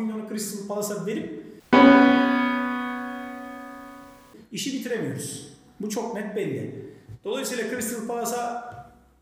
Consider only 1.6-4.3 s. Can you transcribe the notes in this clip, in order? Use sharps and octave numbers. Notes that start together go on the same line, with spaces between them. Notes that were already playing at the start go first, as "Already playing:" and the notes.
B3 C#4